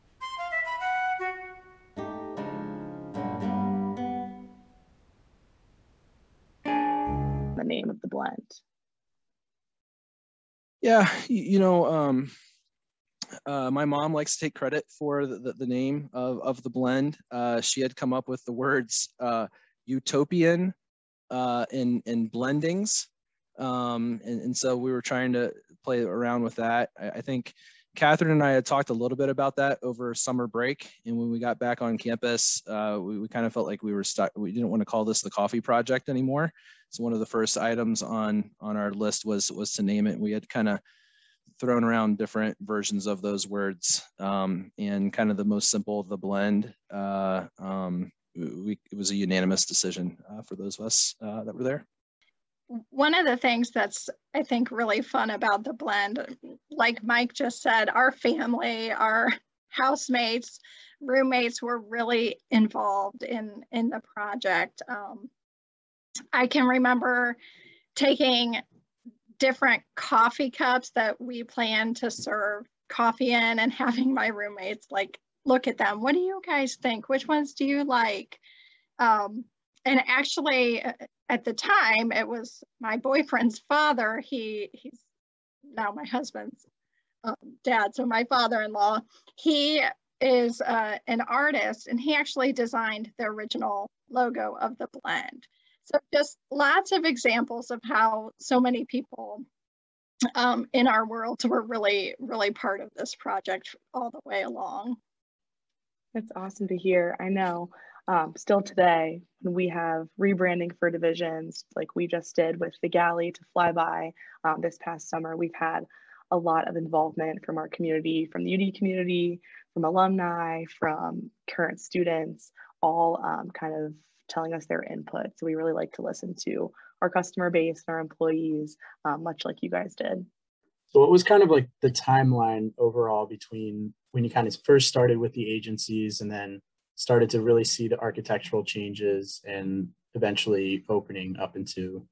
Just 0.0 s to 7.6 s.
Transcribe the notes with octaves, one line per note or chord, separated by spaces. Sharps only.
C6
F5
E5
B5
F#5
F#4
A3 D#4 G4
C#3 F3 G#3 D4 D#4
G2 A#2 F#3 G#3 C#4
G2 G3 G#3 A#3 B3
B3
D4 G#4
C#2